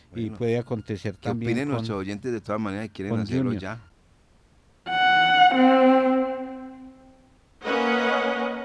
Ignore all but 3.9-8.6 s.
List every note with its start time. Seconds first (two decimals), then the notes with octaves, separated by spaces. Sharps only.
4.90 F#5
5.55 C4
7.63 A#3 C#4 B4 C#5 D#5 F#5